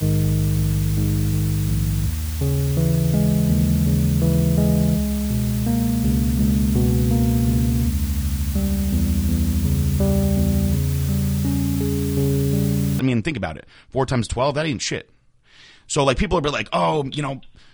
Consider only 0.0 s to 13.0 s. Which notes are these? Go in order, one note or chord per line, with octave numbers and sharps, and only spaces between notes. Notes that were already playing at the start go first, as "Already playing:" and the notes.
Already playing: A#1 G#2 D#3
A#1
A#1
G#2
D#3
A#1
D#2
C#3
E3
G#3
D#2
C#3
E3
G#3
C#2
B2
A#3
C#2
C#2
B2
A#3
C#2
E2
C#3
G3
E2
E2
C#3
G3
E2
C#3
G3
C#4
G#4
C#3
G3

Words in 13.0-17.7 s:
I mean, think about it. Four times 12, that ain't shit. So like people are be like, oh, you know,